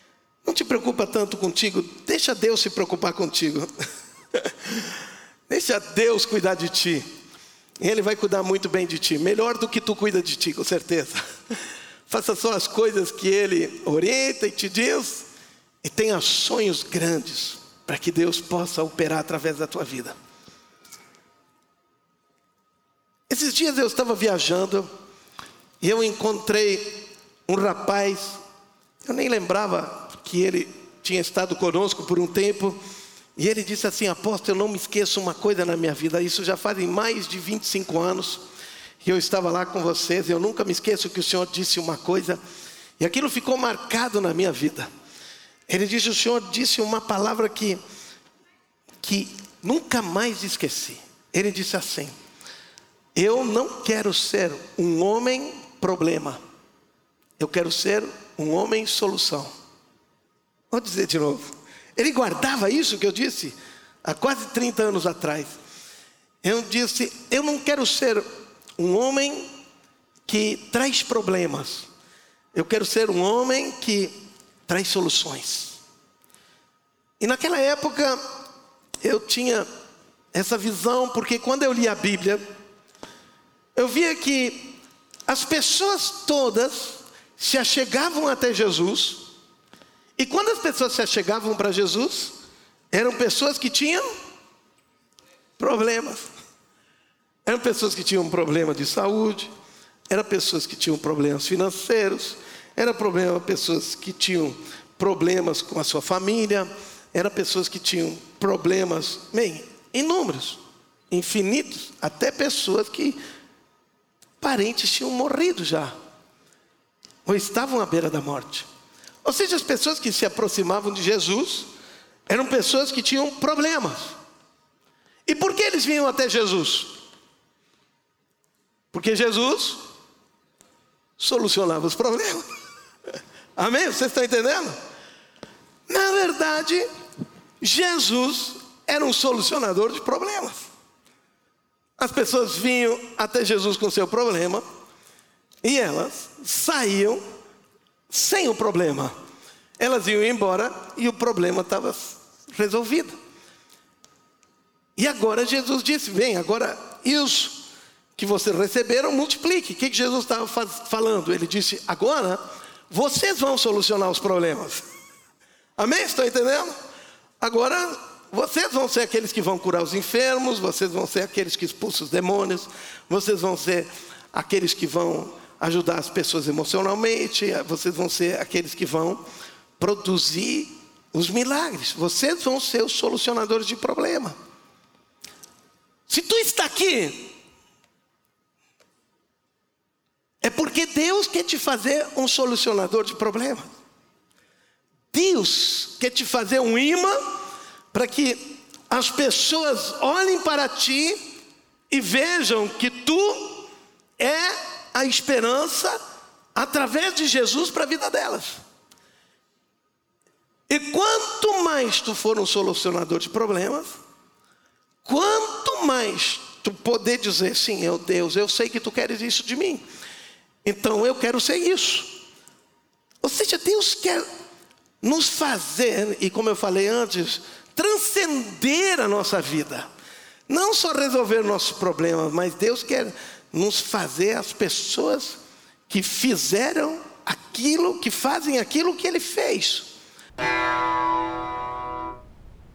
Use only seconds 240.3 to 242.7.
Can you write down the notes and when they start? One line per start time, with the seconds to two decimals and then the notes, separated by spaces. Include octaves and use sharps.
240.38 E2 B2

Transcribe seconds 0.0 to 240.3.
Não te preocupa tanto contigo, deixa Deus se preocupar contigo. deixa Deus cuidar de ti. Ele vai cuidar muito bem de ti, melhor do que tu cuida de ti, com certeza. Faça só as coisas que Ele orienta e te diz, e tenha sonhos grandes, para que Deus possa operar através da tua vida. Esses dias eu estava viajando e eu encontrei um rapaz, eu nem lembrava que ele tinha estado conosco por um tempo. E ele disse assim: Apóstolo, eu não me esqueço uma coisa na minha vida, isso já fazem mais de 25 anos, e eu estava lá com vocês, eu nunca me esqueço que o Senhor disse uma coisa, e aquilo ficou marcado na minha vida. Ele disse: O Senhor disse uma palavra que, que nunca mais esqueci. Ele disse assim: Eu não quero ser um homem problema, eu quero ser um homem solução. Vou dizer de novo. Ele guardava isso que eu disse há quase 30 anos atrás. Eu disse: Eu não quero ser um homem que traz problemas. Eu quero ser um homem que traz soluções. E naquela época eu tinha essa visão, porque quando eu li a Bíblia, eu via que as pessoas todas se achegavam até Jesus e quando as pessoas se chegavam para Jesus, eram pessoas que tinham problemas. Eram pessoas que tinham problema de saúde, eram pessoas que tinham problemas financeiros, eram problema, pessoas que tinham problemas com a sua família, eram pessoas que tinham problemas, bem, inúmeros, infinitos, até pessoas que parentes tinham morrido já, ou estavam à beira da morte. Ou seja, as pessoas que se aproximavam de Jesus eram pessoas que tinham problemas. E por que eles vinham até Jesus? Porque Jesus solucionava os problemas. Amém? Vocês estão entendendo? Na verdade, Jesus era um solucionador de problemas. As pessoas vinham até Jesus com seu problema e elas saíam sem o problema. Elas iam embora e o problema estava resolvido. E agora Jesus disse: Vem, agora isso que vocês receberam, multiplique. O que Jesus estava falando? Ele disse: agora vocês vão solucionar os problemas. Amém? Estão entendendo? Agora vocês vão ser aqueles que vão curar os enfermos, vocês vão ser aqueles que expulsam os demônios, vocês vão ser aqueles que vão ajudar as pessoas emocionalmente, vocês vão ser aqueles que vão produzir os milagres. Vocês vão ser os solucionadores de problema. Se tu está aqui, é porque Deus quer te fazer um solucionador de problemas. Deus quer te fazer um imã para que as pessoas olhem para ti e vejam que tu é a esperança através de Jesus para a vida delas. E quanto mais tu for um solucionador de problemas, quanto mais tu poder dizer, sim, eu Deus, eu sei que tu queres isso de mim, então eu quero ser isso. Ou seja, Deus quer nos fazer, e como eu falei antes, transcender a nossa vida. Não só resolver nossos problemas, mas Deus quer nos fazer as pessoas que fizeram aquilo, que fazem aquilo que Ele fez.